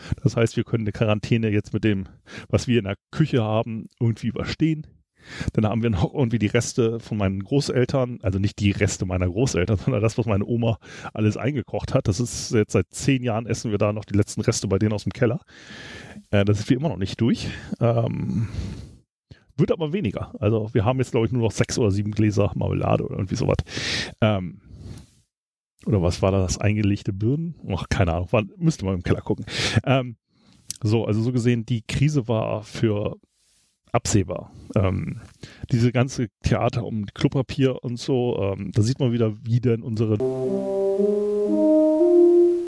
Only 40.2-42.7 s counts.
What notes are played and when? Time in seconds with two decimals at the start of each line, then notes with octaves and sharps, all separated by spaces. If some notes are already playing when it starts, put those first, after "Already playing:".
Already playing: C3
40.47 G3
40.97 G#3
41.49 D#4
42.00 F4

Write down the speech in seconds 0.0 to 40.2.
Das heißt, wir können eine Quarantäne jetzt mit dem, was wir in der Küche haben, irgendwie überstehen. Dann haben wir noch irgendwie die Reste von meinen Großeltern, also nicht die Reste meiner Großeltern, sondern das, was meine Oma alles eingekocht hat. Das ist jetzt seit zehn Jahren essen wir da noch die letzten Reste bei denen aus dem Keller. Äh, das ist wie immer noch nicht durch. Ähm, wird aber weniger. Also wir haben jetzt, glaube ich, nur noch sechs oder sieben Gläser Marmelade oder irgendwie sowas. Ähm, oder was war das? Eingelegte Birnen? Ach, keine Ahnung. War, müsste man im Keller gucken. Ähm, so, also so gesehen, die Krise war für absehbar. Ähm, diese ganze Theater um Klopapier und so, ähm, da sieht man wieder, wie denn unsere